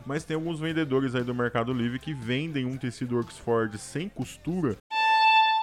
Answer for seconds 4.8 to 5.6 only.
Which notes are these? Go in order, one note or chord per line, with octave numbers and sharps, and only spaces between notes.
A5